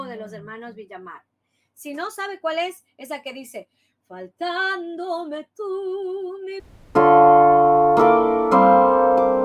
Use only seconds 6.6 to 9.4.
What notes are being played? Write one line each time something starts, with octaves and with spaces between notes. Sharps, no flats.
D3 F4 A4 C#5
A#3 E4 A4 D6
G3 C4 C5 F5
D6